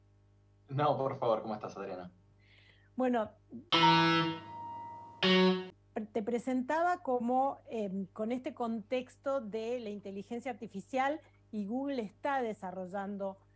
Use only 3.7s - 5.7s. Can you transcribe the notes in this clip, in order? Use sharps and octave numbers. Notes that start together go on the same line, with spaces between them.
E3 B5
A#5
B5
F#3